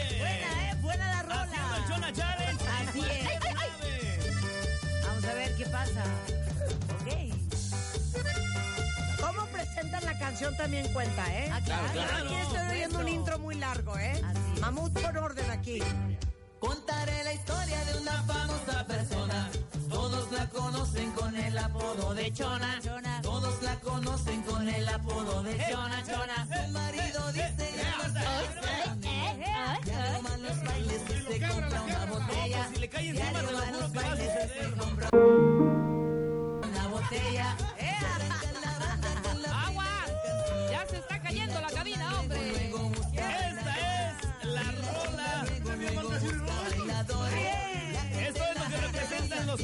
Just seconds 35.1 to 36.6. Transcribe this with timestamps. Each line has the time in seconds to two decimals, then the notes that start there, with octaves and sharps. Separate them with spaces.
35.13 G#3 A#3
35.37 D#3
35.59 D#4